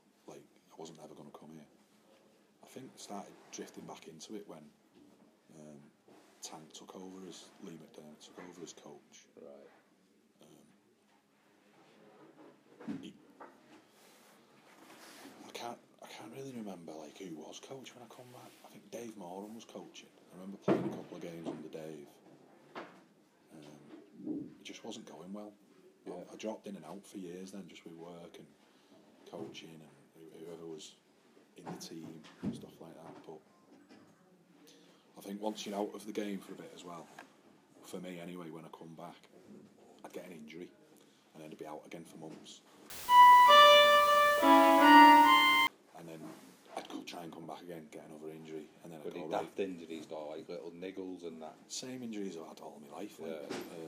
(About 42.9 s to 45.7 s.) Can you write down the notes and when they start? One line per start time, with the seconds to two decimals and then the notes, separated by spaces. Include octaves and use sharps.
43.09 B5
43.48 D5 D6
44.07 D5
44.39 C#4 E4
44.80 D4 A#5
45.25 C6